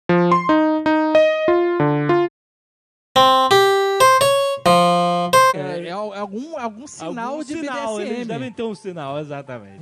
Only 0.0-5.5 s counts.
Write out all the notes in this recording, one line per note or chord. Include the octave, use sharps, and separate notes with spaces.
F3
C6
D#4
D#4
D#5
F4
D3
F4
C4
G4
C5
C#5
F3
C5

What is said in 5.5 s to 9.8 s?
É. É, é algum, algum sinal Algum de sinal, BDSM. Eles devem ter um sinal, exatamente.